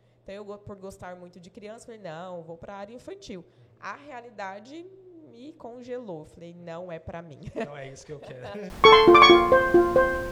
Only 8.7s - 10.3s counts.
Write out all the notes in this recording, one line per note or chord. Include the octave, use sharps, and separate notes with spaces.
A4 C#6
C6
F4
D6
C#6
F4
C5
F4
C5